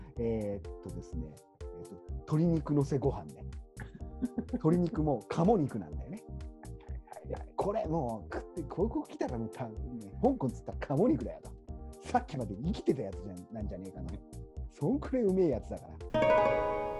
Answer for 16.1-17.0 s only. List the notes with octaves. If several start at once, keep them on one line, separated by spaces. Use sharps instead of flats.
D#4
C#5
B4
G#4
C#5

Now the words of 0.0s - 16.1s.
えーっとですね、鶏肉のせご飯ね。鶏肉も鴨肉なんだよね。これもう食って、ここ来たらもうた、ね、香港っつったら鴨肉だよと。さっきまで生きてたやつじゃんなんじゃねえかな。そんくらいうめえやつだから、